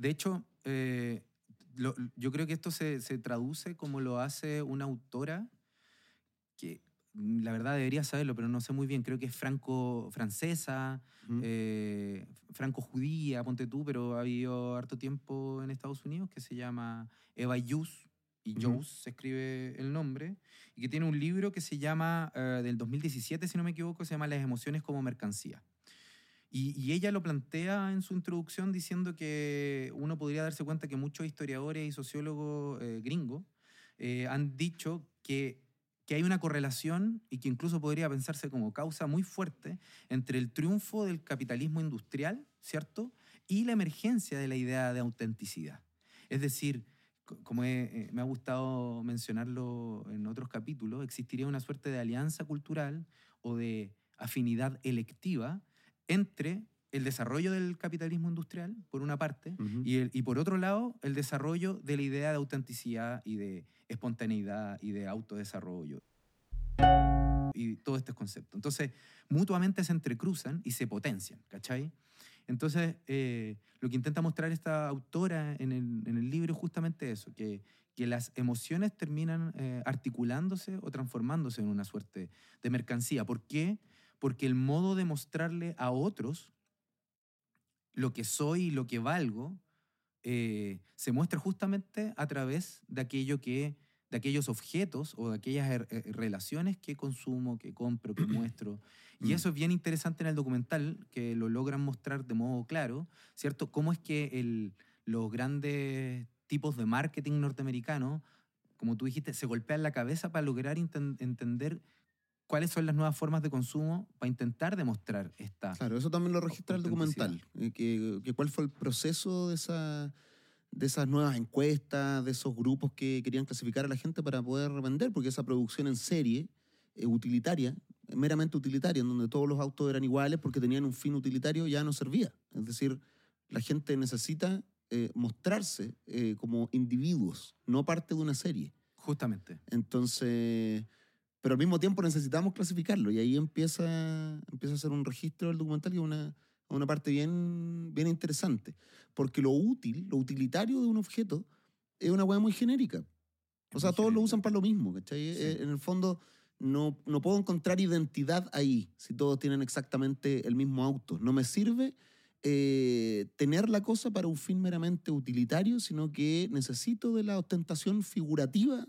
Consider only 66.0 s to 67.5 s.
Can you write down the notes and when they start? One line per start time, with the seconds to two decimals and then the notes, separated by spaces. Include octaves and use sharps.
66.52 D#1
66.79 A1 C#3 F#5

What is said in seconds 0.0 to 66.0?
De hecho, eh, lo- yo creo que esto se, se traduce como lo hace una autora que la verdad debería saberlo, pero no sé muy bien. Creo que es franco-francesa, Ujú. eh, franco-judía, ponte tú, pero ha vivido harto tiempo en Estados Unidos, que se llama Eva Yus, y Ujú. Jous se escribe el nombre, y que tiene un libro que se llama, eh, del 2017, si no me equivoco, se llama Las emociones como mercancía. Y, y ella lo plantea en su introducción diciendo que uno podría darse cuenta que muchos historiadores y sociólogos eh, gringos eh, han dicho que, que hay una correlación y que incluso podría pensarse como causa muy fuerte entre el triunfo del capitalismo industrial, ¿cierto? Y la emergencia de la idea de autenticidad. Es decir, co- como eh, me ha gustado mencionarlo en otros capítulos, existiría una suerte de alianza cultural o de afinidad electiva entre el desarrollo del capitalismo industrial, por una parte, y, el- y por otro lado, el desarrollo de la idea de autenticidad y de espontaneidad y de autodesarrollo